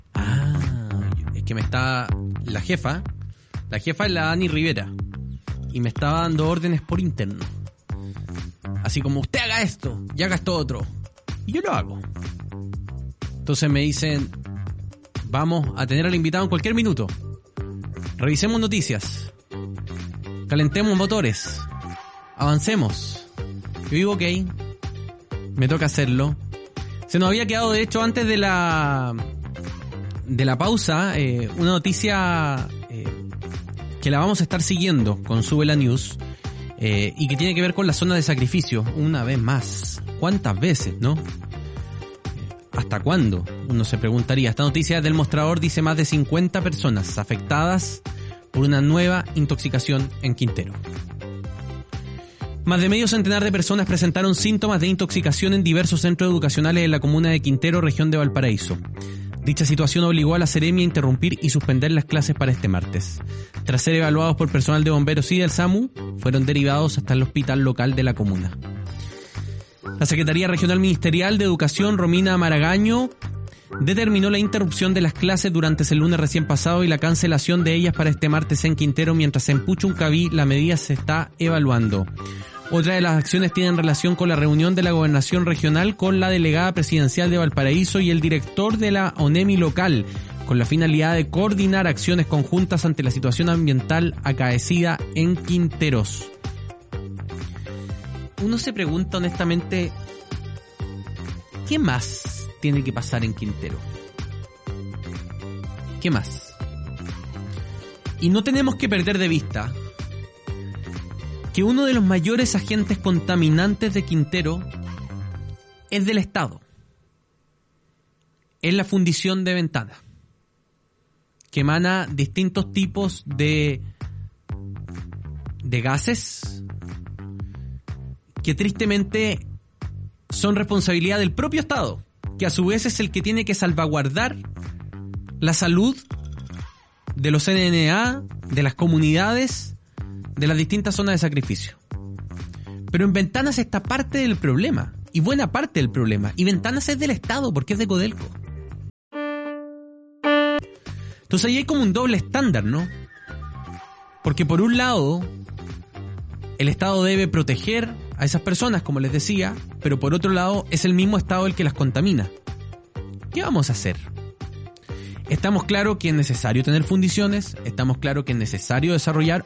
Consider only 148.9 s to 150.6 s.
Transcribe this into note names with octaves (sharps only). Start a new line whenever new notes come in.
D4
D4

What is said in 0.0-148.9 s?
Ah, es que me está... La jefa, la jefa es la Dani Rivera. Y me estaba dando órdenes por interno. Así como, usted haga esto y haga esto otro. Y yo lo hago. Entonces me dicen, vamos a tener al invitado en cualquier minuto. Revisemos noticias. Calentemos motores. Avancemos. Yo digo, ok. Me toca hacerlo. Se nos había quedado, de hecho, antes de la de la pausa, eh, una noticia eh, que la vamos a estar siguiendo con Subela News eh, y que tiene que ver con la zona de sacrificio. Una vez más. ¿Cuántas veces, no? ¿Hasta cuándo? Uno se preguntaría. Esta noticia del mostrador dice más de 50 personas afectadas por una nueva intoxicación en Quintero. Más de medio centenar de personas presentaron síntomas de intoxicación en diversos centros educacionales de la comuna de Quintero, región de Valparaíso. Dicha situación obligó a la Seremi a interrumpir y suspender las clases para este martes. Tras ser evaluados por personal de bomberos y del SAMU, fueron derivados hasta el hospital local de la comuna. La Secretaría Regional Ministerial de Educación, Romina Maragaño, determinó la interrupción de las clases durante el lunes recién pasado y la cancelación de ellas para este martes en Quintero, mientras en Puchuncaví la medida se está evaluando. Otra de las acciones tiene relación con la reunión de la gobernación regional con la delegada presidencial de Valparaíso y el director de la ONEMI local, con la finalidad de coordinar acciones conjuntas ante la situación ambiental acaecida en Quinteros. Uno se pregunta honestamente, ¿qué más tiene que pasar en Quintero? ¿Qué más? Y no tenemos que perder de vista que uno de los mayores agentes contaminantes de Quintero es del Estado. Es la fundición de ventana, que emana distintos tipos de, de gases que tristemente son responsabilidad del propio Estado, que a su vez es el que tiene que salvaguardar la salud de los NNA, de las comunidades de las distintas zonas de sacrificio. Pero en Ventanas está parte del problema, y buena parte del problema, y Ventanas es del Estado porque es de Codelco.